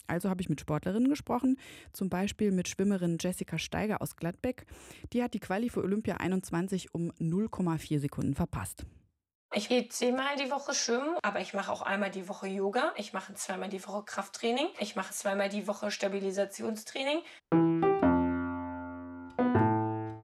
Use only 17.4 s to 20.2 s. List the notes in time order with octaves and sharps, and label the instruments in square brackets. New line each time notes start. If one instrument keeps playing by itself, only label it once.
[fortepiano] E3
G4
F2
B3
A2